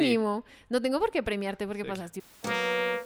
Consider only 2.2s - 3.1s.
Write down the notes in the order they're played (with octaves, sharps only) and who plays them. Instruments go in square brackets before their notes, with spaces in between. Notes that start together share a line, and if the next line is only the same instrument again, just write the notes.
[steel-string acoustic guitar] F#3 B3 [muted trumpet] A#3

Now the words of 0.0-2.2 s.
mínimo. No tengo por qué premiarte porque pasaste